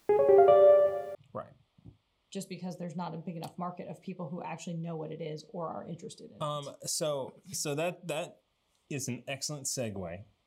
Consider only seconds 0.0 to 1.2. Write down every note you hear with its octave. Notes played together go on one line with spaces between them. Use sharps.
G#4
C#5
G4
F5
D5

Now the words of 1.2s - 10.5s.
Just because there's not a big enough market of people who actually know what it is or are interested in it. Um. So so that that is an excellent segue